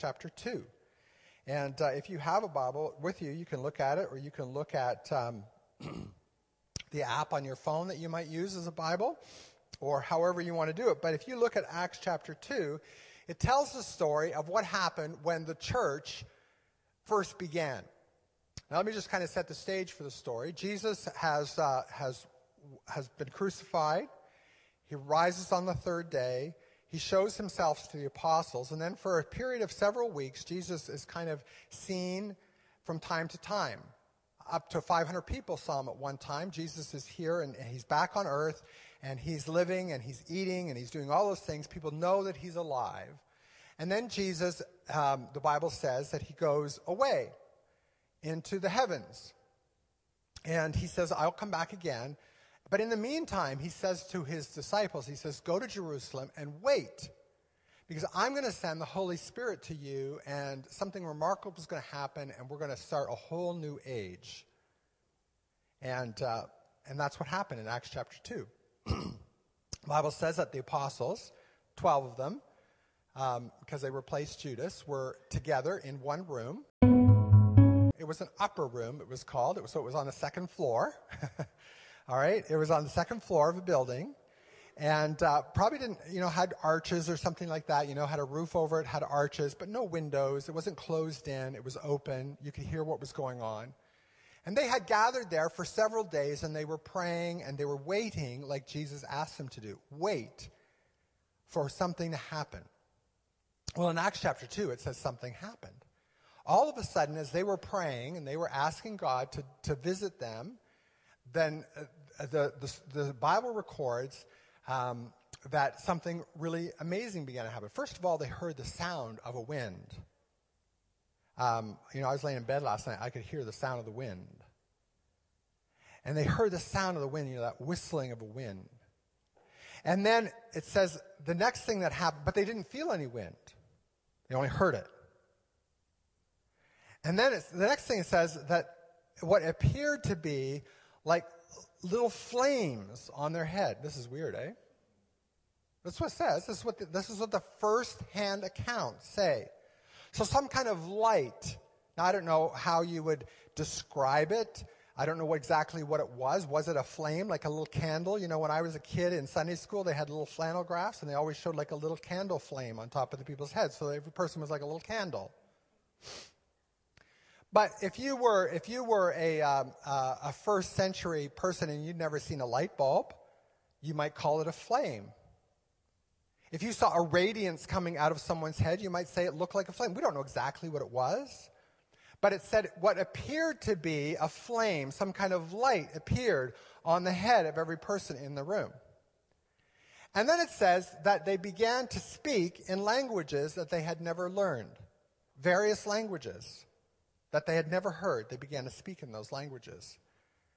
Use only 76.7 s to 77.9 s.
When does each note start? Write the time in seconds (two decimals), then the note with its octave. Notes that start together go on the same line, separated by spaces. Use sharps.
76.82 G#2 B3
77.08 G#2
77.33 G#2
77.57 G#2 C#4